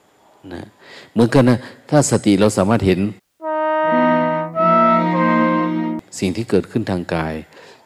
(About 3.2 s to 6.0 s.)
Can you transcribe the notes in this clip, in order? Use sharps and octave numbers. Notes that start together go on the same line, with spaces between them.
D#4
E3 B3
F3 A#3 D#4 E5
C5